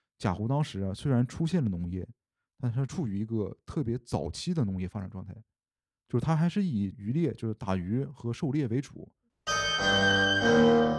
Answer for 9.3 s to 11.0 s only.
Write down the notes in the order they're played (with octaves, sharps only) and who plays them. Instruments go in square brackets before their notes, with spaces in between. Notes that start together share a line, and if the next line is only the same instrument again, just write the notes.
[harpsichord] A4 D5 D#5 [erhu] G6
[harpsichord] G2 A3 D4
D#2 A#2 B3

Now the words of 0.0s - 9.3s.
贾湖当时啊虽然出现了农业，但是它处于一个特别早期的农业发展状态，就是它还是以渔猎，就是打鱼和狩猎为主，